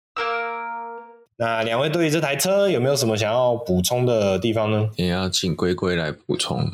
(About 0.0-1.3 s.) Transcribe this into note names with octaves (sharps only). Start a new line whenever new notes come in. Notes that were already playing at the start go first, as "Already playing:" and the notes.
A#3 A#4 E6